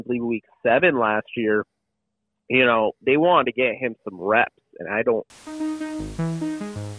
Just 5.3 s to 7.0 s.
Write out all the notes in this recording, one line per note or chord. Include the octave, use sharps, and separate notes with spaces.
D#4
D#4
D#4
G#1
E3
D#4
G#3
G#2